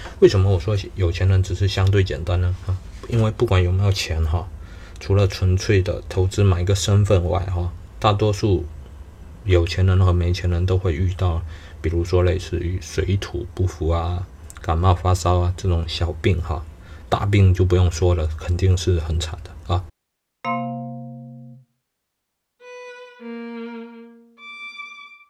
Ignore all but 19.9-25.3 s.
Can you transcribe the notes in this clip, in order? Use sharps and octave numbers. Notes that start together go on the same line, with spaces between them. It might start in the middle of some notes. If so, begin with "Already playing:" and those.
C3 A#3 F5 C6
B4
A#3
D6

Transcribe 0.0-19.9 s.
为什么我说有钱人只是相对简单呢？啊，因为不管有没有钱哈，除了纯粹的投资买一个身份外，哈，大多数有钱人和没钱人都会遇到，比如说类似于水土不服啊、感冒发烧啊这种小病哈，大病就不用说了，肯定是很惨的啊。